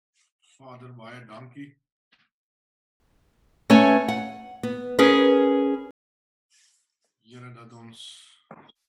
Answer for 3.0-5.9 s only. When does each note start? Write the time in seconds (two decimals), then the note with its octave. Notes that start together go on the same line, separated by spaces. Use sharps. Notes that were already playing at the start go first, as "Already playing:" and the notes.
3.70 A3 C#4 B4 C#5 G#5
4.08 F#5
4.63 B3
4.99 C#4 G#4 A#4 B4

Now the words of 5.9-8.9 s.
Here dat ons